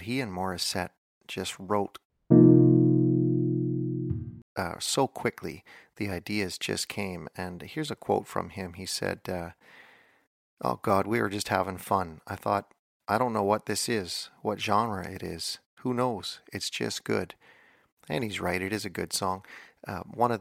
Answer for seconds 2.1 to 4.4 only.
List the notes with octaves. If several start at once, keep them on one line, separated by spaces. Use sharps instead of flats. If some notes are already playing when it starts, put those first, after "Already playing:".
C3 F3 A#3 D#4 F4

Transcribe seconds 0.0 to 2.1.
he and Morissette just wrote